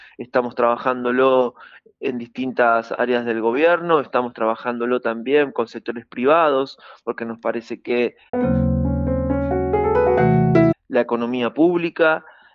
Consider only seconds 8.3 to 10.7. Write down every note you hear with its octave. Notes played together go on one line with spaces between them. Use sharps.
B3
D#2 C#3 F#3 A#3 C4
C#4
C4
C#4
F#4
G#4
A4
B4
F#4
C3 E3 A3 F#4
E4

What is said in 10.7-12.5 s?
la economía pública